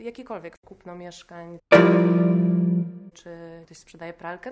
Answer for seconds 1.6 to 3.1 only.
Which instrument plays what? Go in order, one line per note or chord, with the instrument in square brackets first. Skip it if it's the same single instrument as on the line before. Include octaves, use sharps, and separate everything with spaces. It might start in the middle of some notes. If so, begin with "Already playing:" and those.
[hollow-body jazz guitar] F3 G3 E4 F4 A#4 D5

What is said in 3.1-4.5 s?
czy ktoś sprzedaje pralkę,